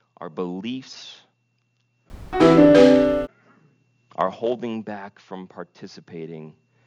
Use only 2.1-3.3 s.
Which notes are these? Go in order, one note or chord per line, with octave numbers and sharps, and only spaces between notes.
F#4
E3 C4 E4 G4 B4
D3 D4
C4 G4 B4